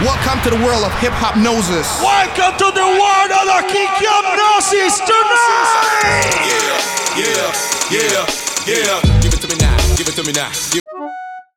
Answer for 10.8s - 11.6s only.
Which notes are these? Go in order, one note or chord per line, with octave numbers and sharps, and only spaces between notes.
D#5
F#4
D4
F#5